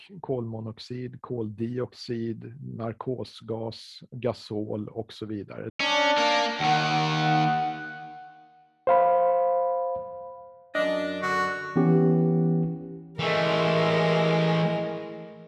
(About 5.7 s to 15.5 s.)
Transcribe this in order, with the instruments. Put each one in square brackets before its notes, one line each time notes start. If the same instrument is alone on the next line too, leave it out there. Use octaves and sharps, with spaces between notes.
[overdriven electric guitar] C#4 [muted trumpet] D4
[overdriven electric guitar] A#3 A#4
[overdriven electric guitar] D#2 D#3 [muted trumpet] F#5
[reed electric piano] C5 F5 B5
[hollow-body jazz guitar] F#2 D#5 [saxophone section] D4
[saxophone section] D3 [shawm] F#4
[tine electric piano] E3 B3 C#4 G4
[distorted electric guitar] E3 A3 [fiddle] G#3 A#4